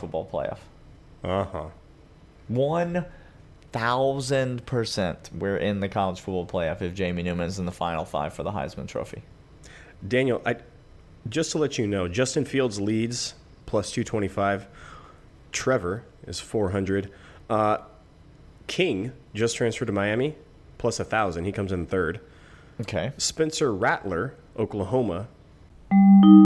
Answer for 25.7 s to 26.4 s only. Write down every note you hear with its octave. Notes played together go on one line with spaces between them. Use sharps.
G3
D#4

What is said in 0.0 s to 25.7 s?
football playoff. uh huh. One thousand percent, we're in the college football playoff if Jamie Newman is in the final five for the Heisman Trophy. Daniel, I, just to let you know, Justin Fields leads plus 225. Trevor is 400. Uh, King just transferred to Miami plus a plus 1,000. He comes in third. Okay, Spencer Rattler, Oklahoma,